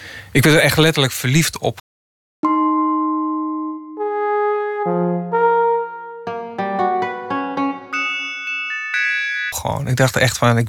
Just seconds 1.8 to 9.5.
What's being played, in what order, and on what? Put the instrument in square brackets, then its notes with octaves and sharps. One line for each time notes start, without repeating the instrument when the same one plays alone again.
[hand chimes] D#4 C6
[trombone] G#4
F3
A#4
[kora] A#3
G3
F#4
B4
C#4
C#4
[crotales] D#6 F#6 C#7 E7
E7
A6
F#6 G#6 B6 C#7 D7 E7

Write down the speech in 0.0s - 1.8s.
Ik werd er echt letterlijk verliefd op